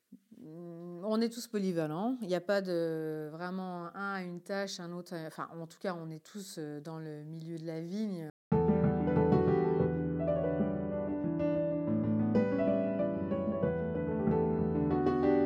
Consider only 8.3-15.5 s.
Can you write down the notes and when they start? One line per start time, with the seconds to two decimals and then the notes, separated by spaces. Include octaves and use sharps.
8.52 E2 A4
8.68 G3
8.84 E2
9.00 D3
9.07 B4
9.16 E2 A4
9.32 E2 F#4
9.47 E2 G4
9.63 D3 A4
9.80 E2 B4
9.96 D3
10.11 D3
10.19 E5
10.27 D3 D5
10.36 C#5
10.43 D3 B4
10.59 G3
10.76 D3
10.91 D4
11.07 D4
11.24 E3
11.39 D4
11.55 D4
11.71 D4
11.87 A2
12.03 A2
12.19 B3
12.35 G3 B4
12.51 C#4
12.58 E5
12.67 G3 D5
12.83 C#4
12.99 E3 D5
13.15 F#2
13.31 G3 C#5
13.47 G3 C#5
13.63 E2 B4
13.79 A3
13.95 D3 B4
14.07 A3 A4
14.19 G4
14.27 E2 A4
14.43 A3
14.59 E2
14.75 D3
14.91 B3 F#4
15.06 B3 F#4
15.23 D4 G4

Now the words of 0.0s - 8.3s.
on est tous polyvalents. Il n'y a pas de vraiment un à une tâche, un autre. Enfin, en tout cas, on est tous euh, dans le milieu de la vigne.